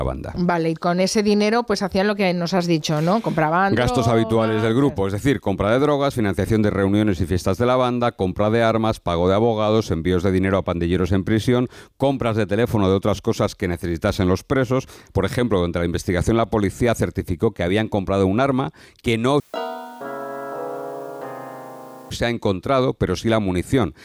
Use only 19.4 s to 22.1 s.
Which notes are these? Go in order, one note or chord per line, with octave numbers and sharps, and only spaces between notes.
B3 A#4 E5
C#3 A#3 E4
D#3 E3
C3 G#4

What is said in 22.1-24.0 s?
se ha encontrado, pero sí la munición.